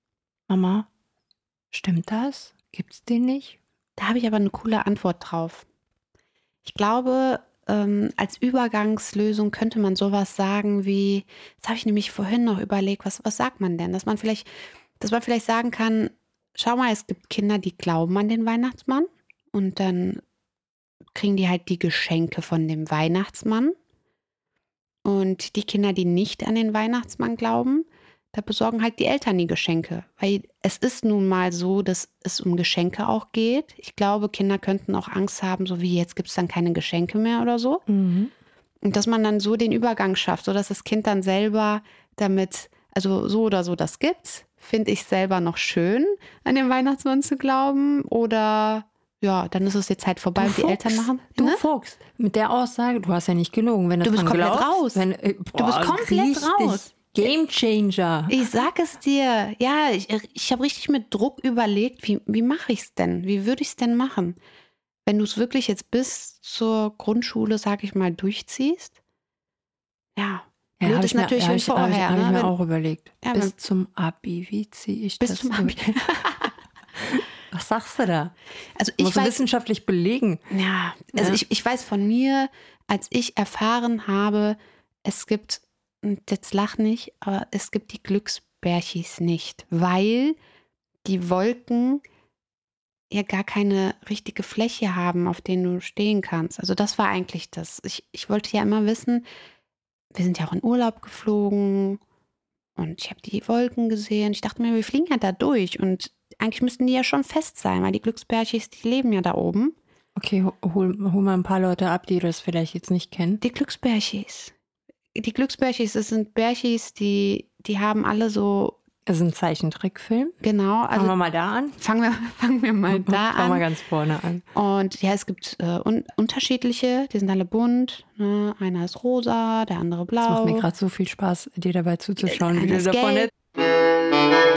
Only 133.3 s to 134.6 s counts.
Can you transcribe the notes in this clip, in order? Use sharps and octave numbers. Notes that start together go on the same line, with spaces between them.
C#3 E3
D3
E3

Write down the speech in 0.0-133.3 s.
Mama, stimmt das? Gibt's den nicht? Da habe ich aber eine coole Antwort drauf. Ich glaube, ähm, als Übergangslösung könnte man sowas sagen wie, das habe ich nämlich vorhin noch überlegt, was, was sagt man denn? Dass man vielleicht, dass man vielleicht sagen kann, schau mal, es gibt Kinder, die glauben an den Weihnachtsmann und dann kriegen die halt die Geschenke von dem Weihnachtsmann. Und die Kinder, die nicht an den Weihnachtsmann glauben, da besorgen halt die Eltern die Geschenke. Weil es ist nun mal so, dass es um Geschenke auch geht. Ich glaube, Kinder könnten auch Angst haben, so wie jetzt gibt es dann keine Geschenke mehr oder so. Und dass man dann so den Übergang schafft, sodass das Kind dann selber damit, also so oder so das gibt, finde ich selber noch schön, an den Weihnachtsmann zu glauben. Oder ja, dann ist es jetzt halt vorbei und die Fuchs, Eltern machen. Du ne? Fuchs, mit der Aussage, du hast ja nicht gelogen. Wenn du bist dran komplett glaubst, raus. Wenn, äh, Du bist komplett raus. Game Changer. Ich sag es dir. Ja, ich, ich habe richtig mit Druck überlegt, wie, wie mache ich es denn? Wie würde ich es denn machen? Wenn du es wirklich jetzt bis zur Grundschule, sag ich mal, durchziehst. Ja. Ja, Blöd ist ich mir- natürlich ja, ich, hab vorher. ich, hab ne? ich mir auch überlegt. Ja, bis zum Abi, wie ziehe ich Bis das zum durch? Abi. Was sagst du da? Also Ich ich Musst weiß, wissenschaftlich belegen. ja, also Ja. Ich, ich weiß von mir, als ich erfahren habe, es gibt, und jetzt lach nicht, aber es gibt die Glücksbärchis nicht, weil die Wolken ja gar keine richtige Fläche haben, auf denen du stehen kannst. Also das war eigentlich das. Ich, ich wollte ja immer wissen, wir sind ja auch in Urlaub geflogen und ich habe die Wolken gesehen. Ich dachte mir, wir fliegen ja da durch und eigentlich müssten die ja schon fest sein, weil die Glücksbärchis, die leben ja da oben. Okay, hol, hol mal ein paar Leute ab, die das vielleicht jetzt nicht kennen. Die Glücksbärchis. Die Glücksbärchis, das sind Bärchis, die, die haben alle so es ist ein Zeichentrickfilm. Genau. Also fangen wir mal da an. Fangen wir, fangen wir mal da an. Fangen wir ganz vorne an. Und ja, es gibt äh, un unterschiedliche, die sind alle bunt. Ne? Einer ist rosa, der andere blau. Es macht mir gerade so viel Spaß, dir dabei zuzuschauen, Einer wie du davon gelb.